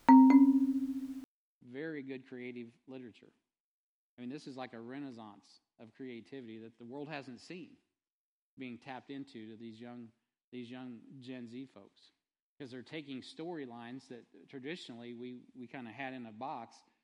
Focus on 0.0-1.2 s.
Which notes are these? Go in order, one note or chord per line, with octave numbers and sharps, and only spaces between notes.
C4
C#4